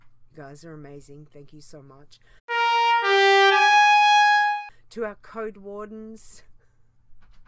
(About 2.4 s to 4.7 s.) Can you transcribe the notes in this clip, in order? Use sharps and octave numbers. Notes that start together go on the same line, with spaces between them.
A#4
G4
G#5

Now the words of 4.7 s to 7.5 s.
To our code wardens.